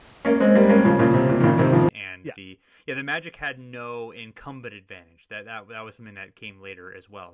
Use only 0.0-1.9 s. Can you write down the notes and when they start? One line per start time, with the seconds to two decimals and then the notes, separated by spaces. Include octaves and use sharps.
0.25 A#3 C#4
0.40 G#3 C4
0.55 G3 A#3
0.69 A#3 C#4
0.85 C#3 F3
0.99 A#2 C#3
1.14 C3
1.29 A#2
1.40 D#3
1.44 A#2 C#3
1.58 C3 D#3
1.73 C#3 F3